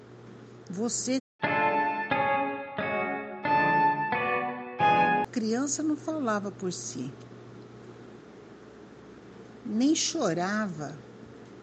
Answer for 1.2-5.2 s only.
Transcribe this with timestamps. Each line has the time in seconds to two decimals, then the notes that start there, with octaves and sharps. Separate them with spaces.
1.43 G#3 D4 F4 A4 A5
2.11 C#4 G#4 C#5
2.78 G#3 C#4 F#4
3.45 D3 F3 G#3 D4 A5
4.12 B3 F#4 B4 D5
4.80 F3 G#3 B3 D4 G#4 G#5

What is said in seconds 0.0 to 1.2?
Você,